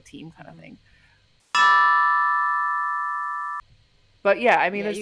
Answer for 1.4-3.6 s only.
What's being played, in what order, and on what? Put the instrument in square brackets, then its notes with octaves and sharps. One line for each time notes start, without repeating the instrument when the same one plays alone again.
[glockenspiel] B5 D6 E6 A6 E7